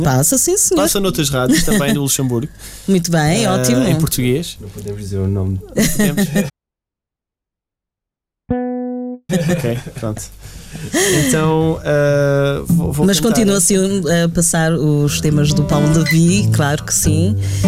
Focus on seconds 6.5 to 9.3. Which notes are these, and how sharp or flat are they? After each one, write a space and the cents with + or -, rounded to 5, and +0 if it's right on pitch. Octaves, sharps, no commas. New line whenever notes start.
B3 +10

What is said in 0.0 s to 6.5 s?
Passa, sim, senhor. Passa noutras rádios também do Luxemburgo. Muito bem, ótimo. Em português. Não podemos dizer o nome. Podemos?